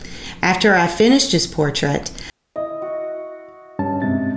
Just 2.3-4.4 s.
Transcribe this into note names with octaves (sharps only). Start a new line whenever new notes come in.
E4 D#5
F#4
G2 C#4 A5
G#2 C3 A6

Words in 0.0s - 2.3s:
After I finished his portrait,